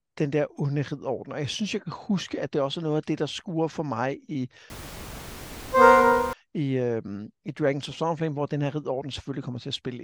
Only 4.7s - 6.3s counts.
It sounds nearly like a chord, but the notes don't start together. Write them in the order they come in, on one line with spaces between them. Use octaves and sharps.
C5 B3 A#4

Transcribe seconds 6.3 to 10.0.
i, øhm, i Dragons of Stormflame, hvor den her ridderorden selvfølgelig kommer til at spille